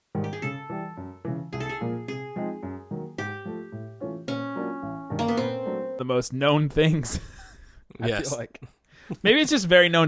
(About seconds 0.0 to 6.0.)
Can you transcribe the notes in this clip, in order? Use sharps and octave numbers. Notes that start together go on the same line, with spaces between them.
G#2 D#3 G3
G4
G#4
C#3 A4
E3 G3
F#2
C#3 E3
C2 G#4
A4
G#4
A#2 F3 A#3
C3 G#4
F3 G#3 C4 D#4
F#2
D#3 F#3 A#3
G#2 G4
F3 A3
A2
E3 A3 C#4 F4
A#2 C#4
F#3 A#3 D4 F4
A1
G2 D#3
A#3
B3
A#2 C4
F#3 A3 D4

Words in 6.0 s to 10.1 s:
the most known things. I yes, feel like maybe it's just very known